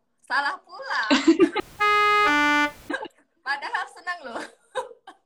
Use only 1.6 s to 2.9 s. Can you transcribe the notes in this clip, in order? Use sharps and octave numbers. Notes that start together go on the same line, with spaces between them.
G#4
D4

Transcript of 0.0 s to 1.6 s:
Salah pula.